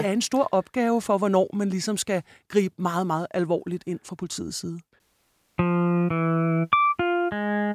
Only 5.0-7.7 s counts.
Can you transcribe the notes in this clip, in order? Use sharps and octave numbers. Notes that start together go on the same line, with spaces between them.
F3
E3
D6
F4
G#3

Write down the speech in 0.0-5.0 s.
er en stor opgave for, hvornår man ligesom skal gribe meget, meget alvorligt ind fra politiets side.